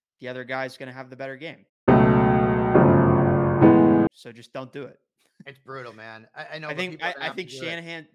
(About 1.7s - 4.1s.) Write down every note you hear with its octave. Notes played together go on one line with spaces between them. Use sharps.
C#2 B2 F#3 A3
G1 F#2 C#3 F3 A3
A2 E3 G#3 B3